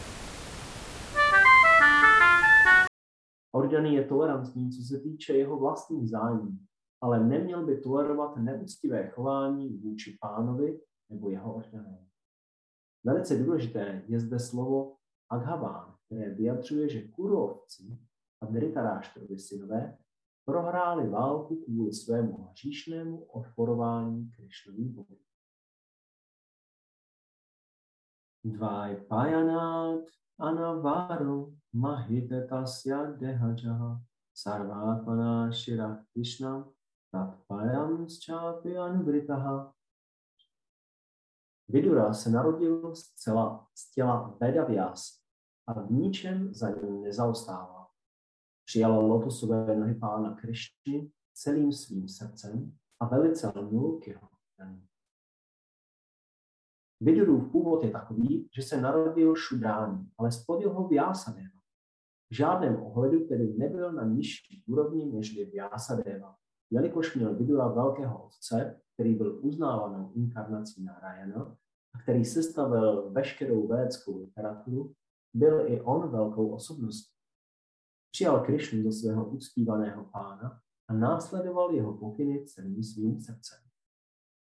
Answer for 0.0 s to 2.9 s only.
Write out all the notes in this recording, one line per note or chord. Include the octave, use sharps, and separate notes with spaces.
D5
G4
C6
E5
D4
A4
F4
A5
F#4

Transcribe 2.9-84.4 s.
Oddaný je tolerantní, co se týče jeho vlastních zájmů, ale neměl by tolerovat neúctivé chování vůči pánovi nebo jeho oddanému. Velice důležité je zde slovo Aghaván, které vyjadřuje, že kurovci a Dritaráštrovi synové prohráli válku kvůli svému hříšnému odporování Krišnovým bohům. Dvaj pajanát anavaru mahitetasya dehajaha sarvatmana shira Krishnam tatpayam schápi anubritaha. Vidura se narodil zcela z těla Vedavyas a v ničem za ním nezaostával. Přijal lotosové nohy pána Krišny celým svým srdcem a velice lnul k jeho Vidurův původ je takový, že se narodil šudrání, ale spod jeho Vyásadeva. V žádném ohledu tedy nebyl na nižší úrovni než Vyásadeva, jelikož měl Vidura velkého otce, který byl uznávanou inkarnací Narayana a který sestavil veškerou védskou literaturu, byl i on velkou osobností. Přijal Krišnu do svého uctívaného pána a následoval jeho pokyny celým svým srdcem.